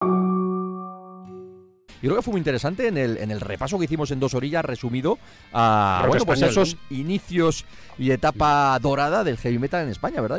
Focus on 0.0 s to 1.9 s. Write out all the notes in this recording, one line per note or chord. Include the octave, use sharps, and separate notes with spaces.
F#3 C#6 D6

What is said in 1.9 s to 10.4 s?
Y creo que fue muy interesante en el, en el repaso que hicimos en dos orillas, resumido a Rock bueno, pues esos inicios y etapa dorada del heavy metal en España, ¿verdad?